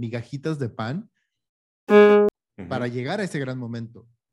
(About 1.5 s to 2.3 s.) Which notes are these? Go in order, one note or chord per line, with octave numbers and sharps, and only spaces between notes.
G#3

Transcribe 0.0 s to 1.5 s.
migajitas de pan,